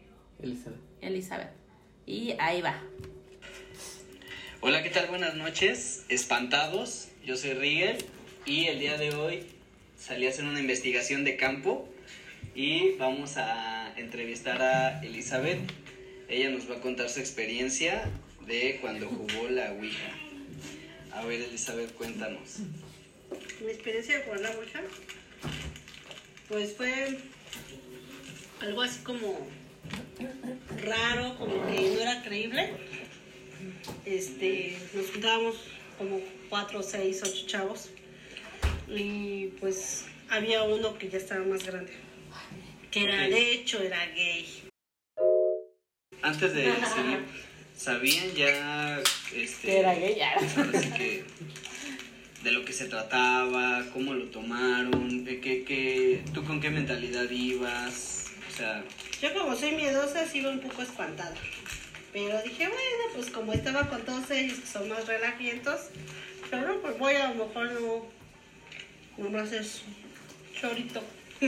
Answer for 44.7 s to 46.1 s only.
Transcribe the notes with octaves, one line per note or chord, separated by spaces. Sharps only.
F#4 A4 C5 D#5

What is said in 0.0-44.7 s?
Elizabeth. Elizabeth. Y ahí va. Hola, ¿qué tal? Buenas noches, espantados. Yo soy Rigel y el día de hoy salí a hacer una investigación de campo y vamos a entrevistar a Elizabeth. Ella nos va a contar su experiencia de cuando jugó la Ouija. A ver, Elizabeth, cuéntanos. Mi experiencia de jugar la Ouija, pues fue algo así como raro, como que no era creíble. Este, nos juntábamos como cuatro, seis, ocho chavos y pues había uno que ya estaba más grande, que era, de hecho, era gay.